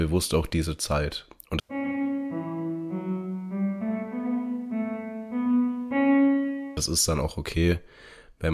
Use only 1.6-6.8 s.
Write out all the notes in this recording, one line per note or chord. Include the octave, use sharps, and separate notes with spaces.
C#4
E3
F#3
G3
A3
B3
A3
B3
C#4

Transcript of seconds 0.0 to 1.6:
bewusst auch diese Zeit. Und